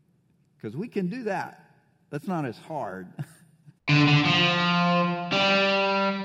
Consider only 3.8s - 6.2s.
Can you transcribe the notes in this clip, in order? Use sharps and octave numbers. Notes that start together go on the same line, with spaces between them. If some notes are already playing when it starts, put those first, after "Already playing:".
D3
D3
F3
G3